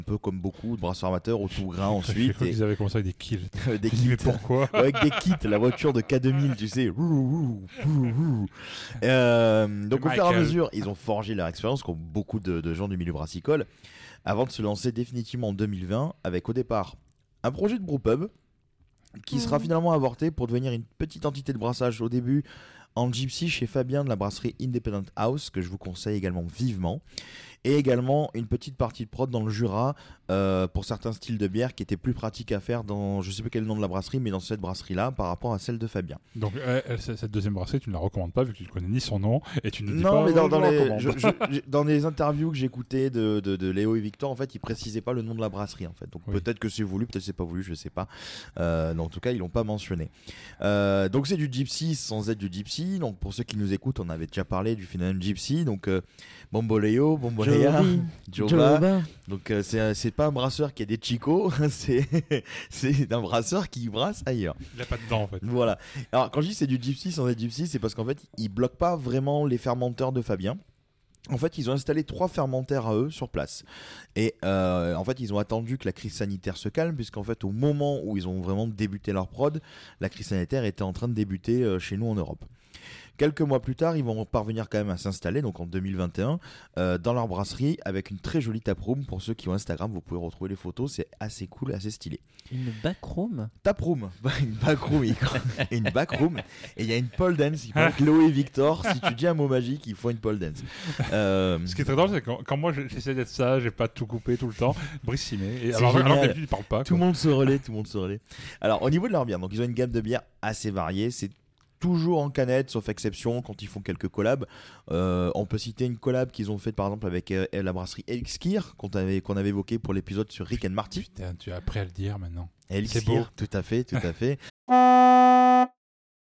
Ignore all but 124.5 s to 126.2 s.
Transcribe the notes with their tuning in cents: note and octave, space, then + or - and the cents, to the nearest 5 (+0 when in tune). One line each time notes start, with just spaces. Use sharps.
B3 +30